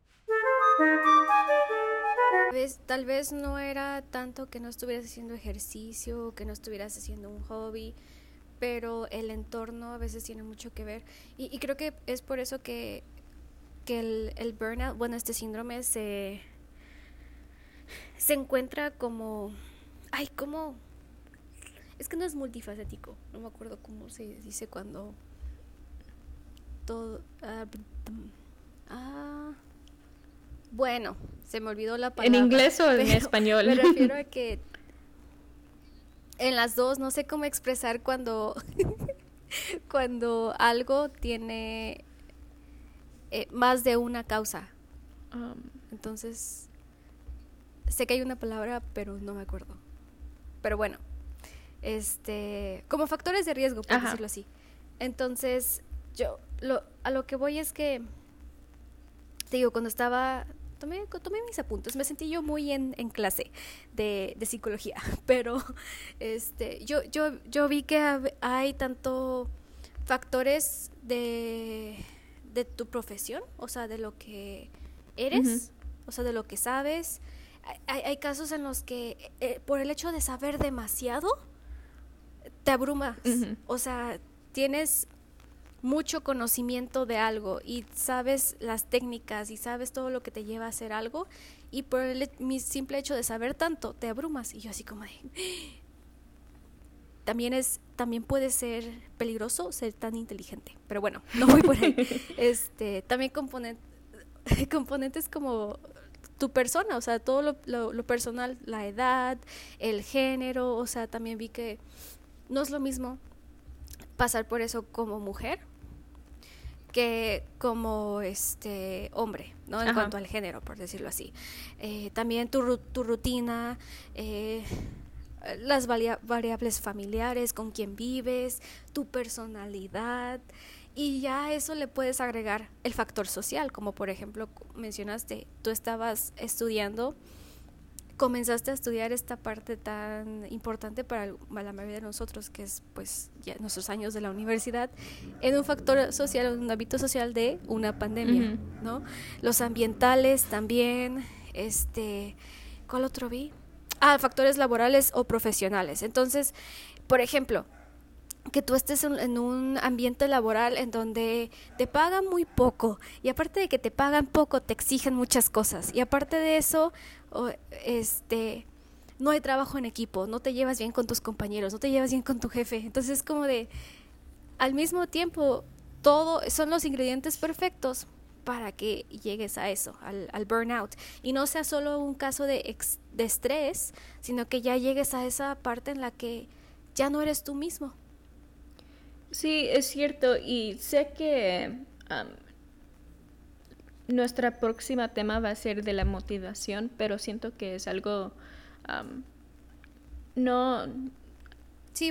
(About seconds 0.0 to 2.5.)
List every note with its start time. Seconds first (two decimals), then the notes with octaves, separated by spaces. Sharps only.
0.29 A4
0.45 C5
0.60 D#6
0.78 D#4
1.04 D6
1.28 G#5
1.48 D5
1.69 A4
2.03 G#5
2.17 B4
2.32 F#4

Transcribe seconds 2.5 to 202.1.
veces, tal vez no era tanto que no estuvieras haciendo ejercicio, que no estuvieras haciendo un hobby, pero el entorno a veces tiene mucho que ver. Y, creo que es por eso que, que el, el, burnout, bueno, este síndrome se, se encuentra como, ay, como, es que no es multifacético, no me acuerdo cómo se dice cuando todo, ah, ah bueno, se me olvidó la palabra. ¿En inglés o en español? Me refiero a que en las dos no sé cómo expresar cuando, cuando algo tiene eh, más de una causa. Um, Entonces, sé que hay una palabra, pero no me acuerdo. Pero bueno, este, como factores de riesgo, por decirlo así. Entonces, yo lo, a lo que voy es que te digo, cuando estaba, tomé, tomé mis apuntes, me sentí yo muy en, en clase de, de, psicología, pero este, yo, yo, yo vi que hay tanto factores de, de tu profesión, o sea, de lo que eres, o sea, de lo que sabes. Hay, hay casos en los que eh, por el hecho de saber demasiado, te abrumas. O sea, tienes mucho conocimiento de algo y sabes las técnicas y sabes todo lo que te lleva a hacer algo y por el simple hecho de saber tanto te abrumas. Y yo así como de también es también puede ser peligroso ser tan inteligente. Pero bueno no voy por ahí. Este también componentes como tu persona o sea todo lo, lo personal la edad el género o sea también vi que no es lo mismo pasar por eso como mujer que como este hombre, ¿no? En cuanto al género, por decirlo así. Eh, también tu, tu rutina, eh, las variables familiares, con quién vives, tu personalidad. Y ya eso le puedes agregar el factor social, como por ejemplo mencionaste, tú estabas estudiando comenzaste a estudiar esta parte tan importante para, la mayoría de nosotros, que es pues ya nuestros años de la universidad, en un factor social, en un hábito social de una pandemia, ¿no? Los ambientales también, este, ¿cuál otro vi? Ah, factores laborales o profesionales. Entonces, por ejemplo, que tú estés en, un ambiente laboral en donde te pagan muy poco y aparte de que te pagan poco te exigen muchas cosas y aparte de eso este no hay trabajo en equipo, no te llevas bien con tus compañeros, no te llevas bien con tu jefe, entonces es como de al mismo tiempo todo son los ingredientes perfectos para que llegues a eso, al, burnout. Y no sea solo un caso de, de estrés, sino que ya llegues a esa parte en la que ya no eres tú mismo. Sí, es cierto. Y sé que nuestra próxima tema va a ser de la motivación, pero siento que es algo no... Sí,